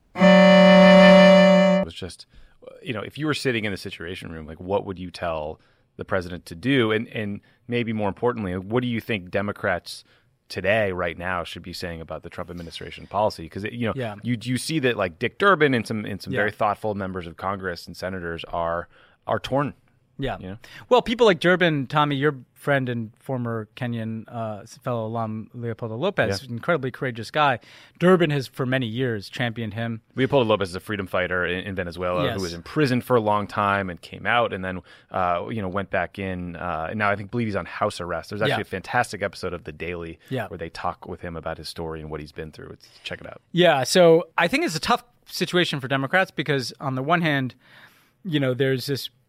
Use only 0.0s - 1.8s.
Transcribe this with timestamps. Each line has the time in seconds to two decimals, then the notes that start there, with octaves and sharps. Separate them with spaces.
0.17 F#3 D5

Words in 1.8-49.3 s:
Was just, you know, if you were sitting in the Situation Room, like what would you tell the president to do, and and maybe more importantly, what do you think Democrats today, right now, should be saying about the Trump administration policy? Because you know, Yeah. you you see that like Dick Durbin and some and some Yeah. very thoughtful members of Congress and senators are are torn. Yeah. You know? Well, people like Durbin, Tommy, your friend and former Kenyon uh, fellow alum Leopoldo Lopez, Yeah. incredibly courageous guy. Durbin has for many years championed him. Leopoldo Lopez is a freedom fighter in, in Venezuela Yes. who was in prison for a long time and came out and then uh, you know went back in. Uh, now I think believe he's on house arrest. There's actually Yeah. a fantastic episode of The Daily Yeah. where they talk with him about his story and what he's been through. It's, check it out. Yeah, so I think it's a tough situation for Democrats because on the one hand, you know, there's this